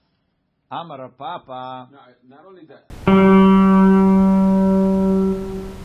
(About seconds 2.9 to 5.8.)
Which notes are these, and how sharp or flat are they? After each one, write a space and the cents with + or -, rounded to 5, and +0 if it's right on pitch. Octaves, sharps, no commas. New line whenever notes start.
G3 -35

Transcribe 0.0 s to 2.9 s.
Amar Papa. No, not only that.